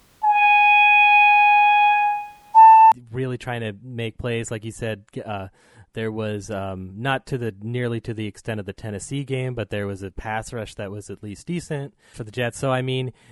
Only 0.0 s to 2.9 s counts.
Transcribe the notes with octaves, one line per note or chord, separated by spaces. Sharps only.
G#5
A5